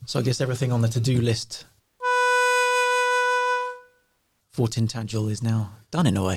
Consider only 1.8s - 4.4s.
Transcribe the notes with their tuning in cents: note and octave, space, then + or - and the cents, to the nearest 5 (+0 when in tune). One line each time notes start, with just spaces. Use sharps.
B4 +5